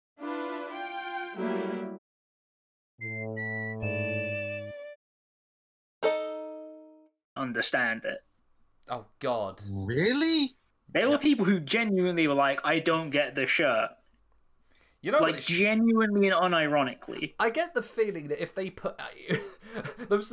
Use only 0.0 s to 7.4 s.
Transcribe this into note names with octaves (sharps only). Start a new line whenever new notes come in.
D4 E4 F4 B4
F4 G5
F#3 G3 A3 A#3 E4 G4
A2 C7
B6
G#2 D5 E7
D#4 A4 D#5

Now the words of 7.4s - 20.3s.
understand it. Oh God. Really? There were people who genuinely were like, "I don't get the shirt," You know, like what? genuinely and unironically. I get the feeling that if they put those